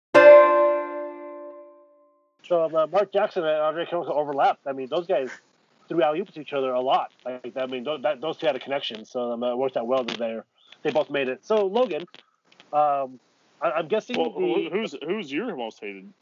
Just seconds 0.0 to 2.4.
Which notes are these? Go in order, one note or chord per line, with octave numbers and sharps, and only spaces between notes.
D4 F4 C5 D5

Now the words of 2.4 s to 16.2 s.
So uh, Mark Jackson and Andre Caruso overlapped. I mean, those guys threw alley oops to each other a lot. Like I mean, those, that, those two had a connection, so um, it worked out well that they they both made it. So Logan, um, I, I'm guessing Well, the, who's who's your most hated?